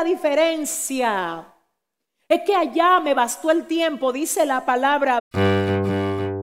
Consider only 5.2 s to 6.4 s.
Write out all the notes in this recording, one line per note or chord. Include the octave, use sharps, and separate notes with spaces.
G2
G2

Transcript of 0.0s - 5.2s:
diferencia? Es que allá me bastó el tiempo, dice la palabra,